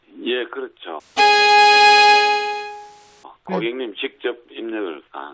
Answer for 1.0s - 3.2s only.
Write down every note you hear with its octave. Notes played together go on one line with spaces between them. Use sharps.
G#4 G#5